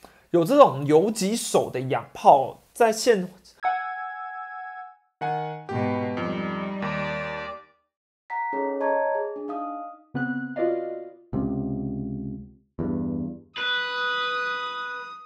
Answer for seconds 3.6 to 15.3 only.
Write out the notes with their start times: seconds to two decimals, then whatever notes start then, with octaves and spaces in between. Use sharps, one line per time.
3.63 F#5 G#5 E6 G#6
5.21 D#3 F#5 G#5
5.69 G#2 B2 G4
6.17 F2 G3 D#4
6.82 D#2 D5
8.30 F#5 A#5 B6
8.53 C#4 D#4 G#4 A4 C#5
8.80 C#5 D#5 A5 A#5 C#6 G#6
9.15 G#4
9.36 D4
9.48 D#4 F5 D#6
10.14 C#3 B3 C4 F#6
10.56 F4 F#4 B4 D5 D#5 F5
11.33 C#2 C3
12.79 E2 G2
13.57 B4 D#6